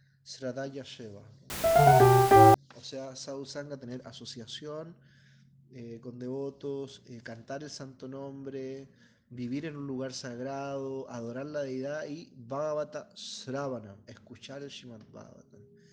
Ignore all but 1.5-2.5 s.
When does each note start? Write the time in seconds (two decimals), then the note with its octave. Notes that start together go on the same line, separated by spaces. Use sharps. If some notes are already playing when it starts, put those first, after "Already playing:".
1.64 E5
1.76 D3 F5
1.85 C#3 F#5
1.92 C3
2.00 B2 G4 G5
2.31 A2 G4 G5